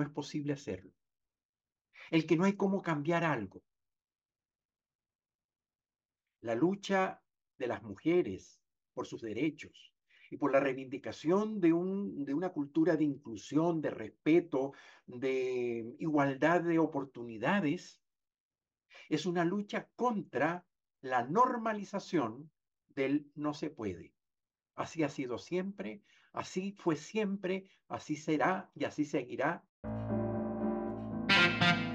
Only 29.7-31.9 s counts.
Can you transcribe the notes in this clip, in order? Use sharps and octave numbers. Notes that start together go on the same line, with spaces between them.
A1
A2 G3 D4 F4
A1
A2 G3 D4 F4
A1
A2 E3 B3
G3
A1 F3
A2 E3 F3 B3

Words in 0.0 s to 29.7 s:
es posible hacerlo, el que no hay cómo cambiar algo. La lucha de las mujeres por sus derechos, y por la reivindicación de, un, de una cultura de inclusión, de respeto, de igualdad de oportunidades, es una lucha contra la normalización del no se puede. Así ha sido siempre, así fue siempre, así será y así seguirá